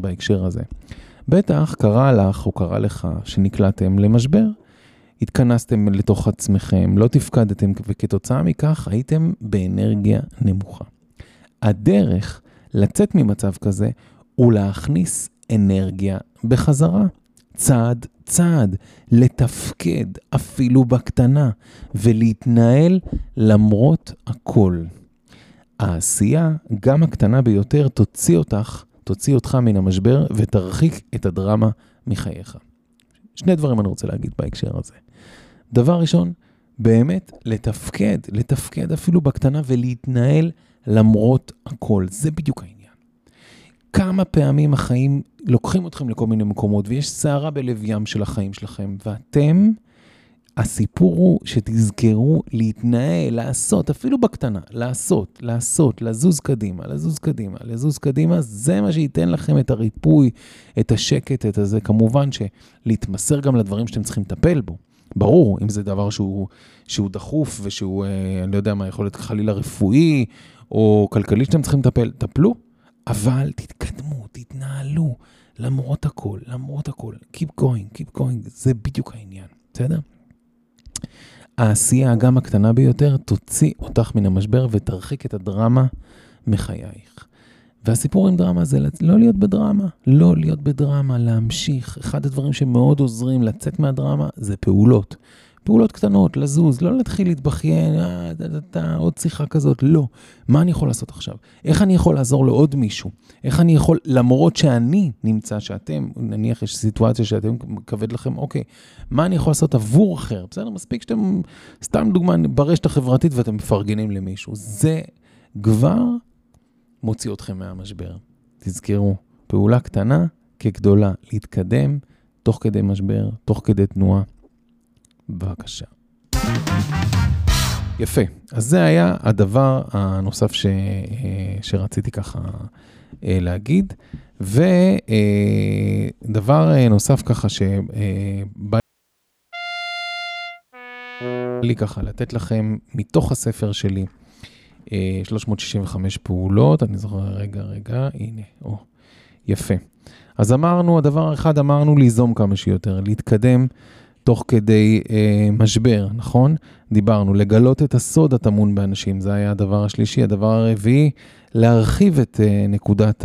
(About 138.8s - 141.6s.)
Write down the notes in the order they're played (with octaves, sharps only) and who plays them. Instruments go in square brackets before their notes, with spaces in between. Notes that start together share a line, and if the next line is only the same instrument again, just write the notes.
[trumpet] F5
B3
[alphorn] B2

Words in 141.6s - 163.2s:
לי ככה לתת לכם מתוך הספר שלי, 365 פעולות, אני זוכר, רגע, רגע, הנה, או, יפה. אז אמרנו, הדבר האחד, אמרנו ליזום כמה שיותר, להתקדם תוך כדי אה, משבר, נכון? דיברנו, לגלות את הסוד הטמון באנשים, זה היה הדבר השלישי. הדבר הרביעי, להרחיב את אה, נקודת